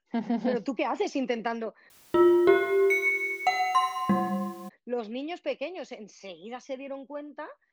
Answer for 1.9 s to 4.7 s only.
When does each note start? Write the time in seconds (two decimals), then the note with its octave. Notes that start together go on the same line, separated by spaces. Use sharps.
2.14 F4
2.47 G4
2.90 C#7
3.47 F#5
3.75 C6
4.09 G3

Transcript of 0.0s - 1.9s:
¿Pero tú qué haces intentando?